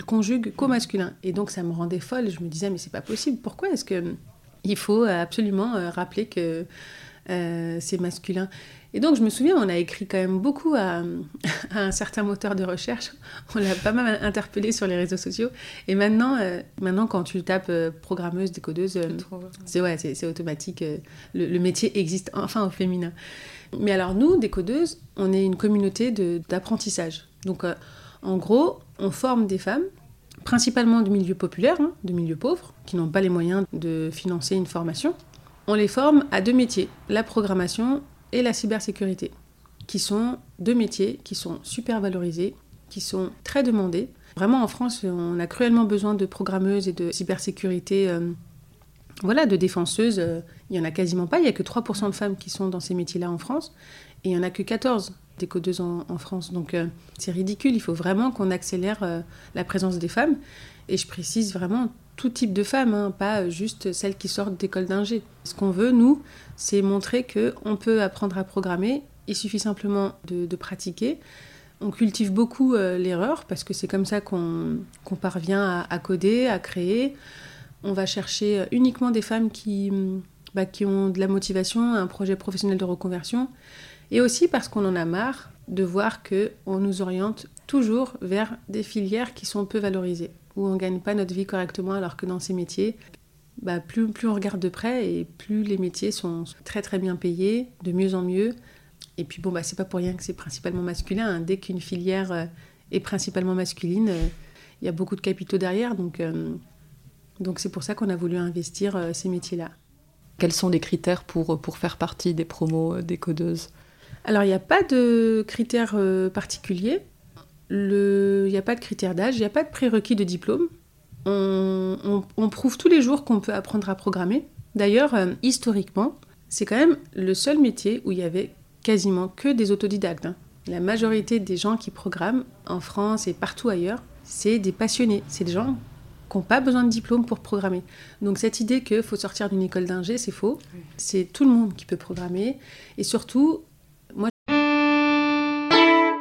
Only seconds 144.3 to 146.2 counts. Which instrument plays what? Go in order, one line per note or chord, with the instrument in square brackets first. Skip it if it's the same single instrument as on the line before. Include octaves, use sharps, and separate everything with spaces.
[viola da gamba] D4
[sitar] E4 A4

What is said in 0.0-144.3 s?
conjugue qu'au masculin. Et donc, ça me rendait folle. Je me disais, mais c'est pas possible. Pourquoi est-ce que il faut absolument euh, rappeler que c'est masculin? Et donc, je me souviens, on a écrit quand même beaucoup à, un certain moteur de recherche. On l'a pas mal interpellé sur les réseaux sociaux. Et maintenant, euh, maintenant quand tu tapes euh, programmeuse, décodeuse, euh, c'est ouais, c'est automatique. Le, métier existe enfin au féminin. Mais alors, nous, décodeuses, on est une communauté d'apprentissage. Donc, en gros, on forme des femmes principalement du milieu populaire, hein, de milieu pauvre, qui n'ont pas les moyens de financer une formation. On les forme à deux métiers, la programmation et la cybersécurité, qui sont deux métiers qui sont super valorisés, qui sont très demandés. Vraiment, en France, on a cruellement besoin de programmeuses et de cybersécurité, euh, voilà, de défenseuses. Il n'y en a quasiment pas. Il n'y a que 3% de femmes qui sont dans ces métiers-là en France. Et il n'y en a que 14 décodeuses en, en France. Donc, euh, c'est ridicule. Il faut vraiment qu'on accélère euh, la présence des femmes. Et je précise vraiment tout type de femmes, hein, pas juste celles qui sortent d'école d'ingé. Ce qu'on veut, nous, c'est montrer qu'on peut apprendre à programmer, il suffit simplement de, pratiquer. On cultive beaucoup euh, l'erreur parce que c'est comme ça qu'on parvient à, coder, à créer. On va chercher uniquement des femmes qui, bah, qui ont de la motivation, un projet professionnel de reconversion. Et aussi parce qu'on en a marre de voir qu'on nous oriente toujours vers des filières qui sont peu valorisées où on gagne pas notre vie correctement, alors que dans ces métiers, bah, plus, plus on regarde de près et plus les métiers sont très très bien payés, de mieux en mieux. Et puis bon, bah, c'est pas pour rien que c'est principalement masculin. Hein. Dès qu'une filière euh, est principalement masculine, euh, il y a beaucoup de capitaux derrière. Donc euh, donc c'est pour ça qu'on a voulu investir ces métiers-là. Quels sont les critères pour, pour faire partie des promos des codeuses? Alors il n'y a pas de critères particuliers. Il n'y a pas de critère d'âge, il n'y a pas de prérequis de diplôme. On, prouve tous les jours qu'on peut apprendre à programmer. D'ailleurs, euh, historiquement, c'est quand même le seul métier où il y avait quasiment que des autodidactes. Hein. La majorité des gens qui programment en France et partout ailleurs, c'est des passionnés. C'est des gens qui n'ont pas besoin de diplôme pour programmer. Donc cette idée qu'il faut sortir d'une école d'ingé, c'est faux. C'est tout le monde qui peut programmer. Et surtout, moi